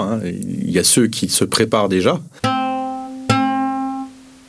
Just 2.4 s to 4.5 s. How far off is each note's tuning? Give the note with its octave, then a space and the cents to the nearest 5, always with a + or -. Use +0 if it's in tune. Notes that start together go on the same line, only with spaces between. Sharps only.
C4 +0
C4 +35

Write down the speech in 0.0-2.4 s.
Hein. Il y a ceux qui se préparent déjà,